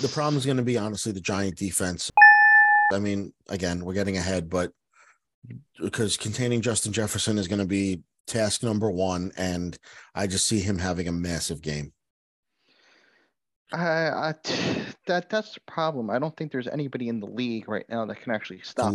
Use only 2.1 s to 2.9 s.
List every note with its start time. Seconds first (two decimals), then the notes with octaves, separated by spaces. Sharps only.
2.17 G#5 A6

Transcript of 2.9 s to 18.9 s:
I mean, again, we're getting ahead, but because containing Justin Jefferson is going to be task number one, and I just see him having a massive game. I, I that that's the problem. I don't think there's anybody in the league right now that can actually To stop